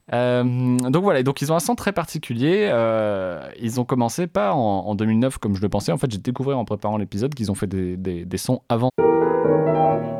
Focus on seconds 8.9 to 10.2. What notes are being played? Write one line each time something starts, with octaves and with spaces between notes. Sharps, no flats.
E2 G4 A#4
G#4 B4
D#3 A#4 C#5
E5
G5
C#5 E5
A#2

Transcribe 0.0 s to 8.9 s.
Euh, donc voilà, donc ils ont un son très particulier. euh, ils ont commencé pas en, en 2009 comme je le pensais. En fait, j'ai découvert en préparant l'épisode qu'ils ont fait des, des- des sons avant